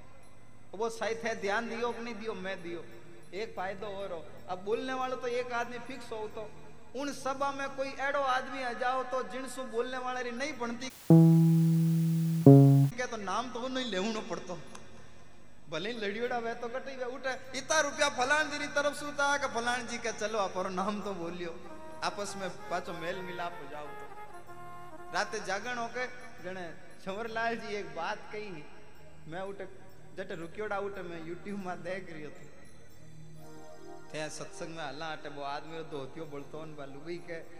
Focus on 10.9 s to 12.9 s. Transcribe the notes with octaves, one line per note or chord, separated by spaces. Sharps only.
E3
C#3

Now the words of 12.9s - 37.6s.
के तो नाम तो नहीं लेवनो पड़तो। भले ही लड़ियोड़ा वे तो कटी वे उठे, इतना रुपया फलान जी तरफ़ से कि फलान जी के चलो, आप और नाम तो बोलियो। आपस में पाचो मेल मिलाप जाओ तो। रात जागरण होके जने छवरलाल जी एक बात कही। मैं उठे, जटे रुकियोड़ा उठे, मैं यूट्यूब में देख रही थी थे सत्संग में हल्ला हटे, वो आदमी धोतियो बोलतो न बालू भी के